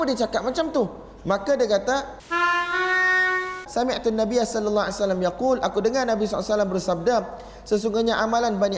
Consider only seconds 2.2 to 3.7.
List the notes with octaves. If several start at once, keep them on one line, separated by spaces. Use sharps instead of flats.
F4
F#4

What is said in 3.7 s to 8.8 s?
Sami'atun Nabi sallallahu alaihi wasallam yaqul, aku dengar Nabi SAW bersabda, sesungguhnya amalan Bani